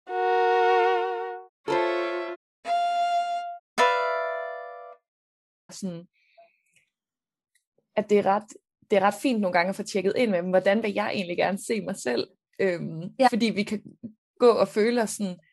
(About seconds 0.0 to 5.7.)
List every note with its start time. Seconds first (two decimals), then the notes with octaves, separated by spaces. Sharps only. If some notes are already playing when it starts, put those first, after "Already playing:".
0.11 F#4 A#4
1.68 F4 A4 A#4 C5 C#5 E5
2.64 F5
3.78 B4 D5 E5 F5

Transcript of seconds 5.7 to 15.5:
sådan, at det er ret det er ret fint nogle gange at få tjekket ind med, hvordan vil jeg egentlig gerne se mig selv? Øhm, ja. Fordi vi kan gå og føle os sådan,